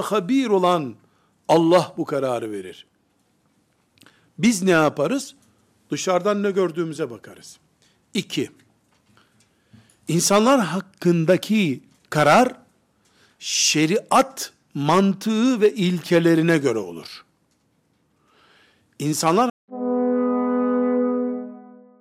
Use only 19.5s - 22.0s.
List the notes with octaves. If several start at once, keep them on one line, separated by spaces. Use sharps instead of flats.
G#3 B3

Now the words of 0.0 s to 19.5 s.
habir olan Allah bu kararı verir. Biz ne yaparız? Dışarıdan ne gördüğümüze bakarız. İki, insanlar hakkındaki karar, şeriat mantığı ve ilkelerine göre olur. İnsanlar